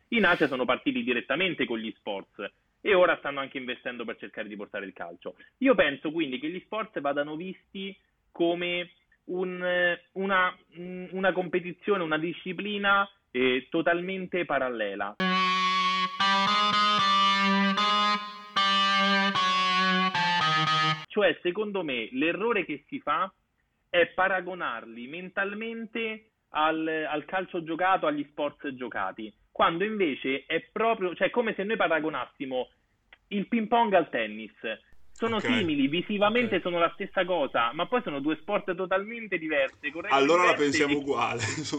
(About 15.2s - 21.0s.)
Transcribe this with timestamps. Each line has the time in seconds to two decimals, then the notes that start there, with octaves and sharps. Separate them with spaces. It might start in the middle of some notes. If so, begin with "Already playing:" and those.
Already playing: F#3
16.20 G3
16.47 G#3
16.73 G#3
16.99 G3
17.77 G#3
18.57 G3
19.36 F#3
20.15 F3
20.41 D#3
20.67 D#3